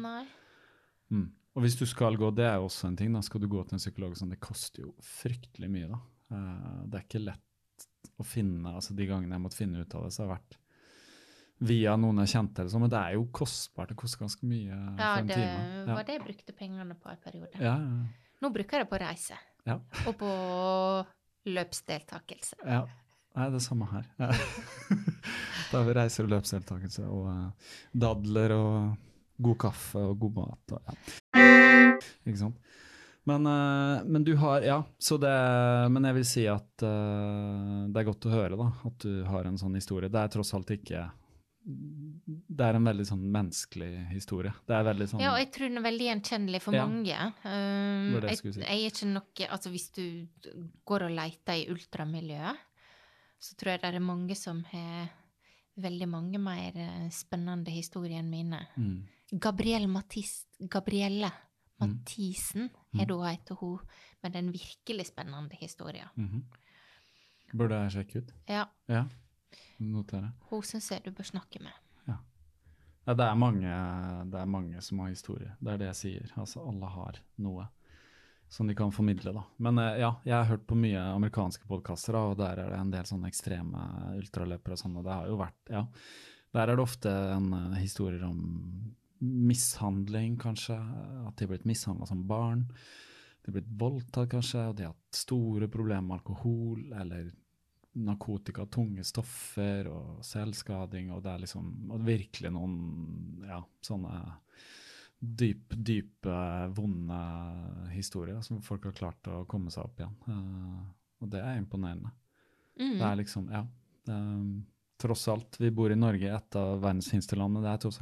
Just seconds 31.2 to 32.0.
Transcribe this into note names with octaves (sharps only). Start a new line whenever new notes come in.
B3 C4 G4 C5